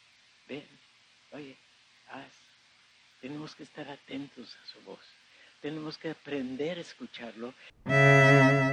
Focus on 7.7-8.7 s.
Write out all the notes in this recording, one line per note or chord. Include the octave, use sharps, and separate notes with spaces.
C#3 E5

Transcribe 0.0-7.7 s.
Ven, oye, haz. Tenemos que estar atentos a su voz. Tenemos que aprender a escucharlo